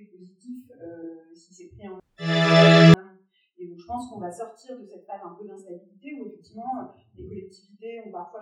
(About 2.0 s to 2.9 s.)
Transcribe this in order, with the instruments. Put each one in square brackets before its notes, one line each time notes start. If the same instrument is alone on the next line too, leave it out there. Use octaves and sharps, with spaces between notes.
[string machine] E3 G#4 D5 E5 A6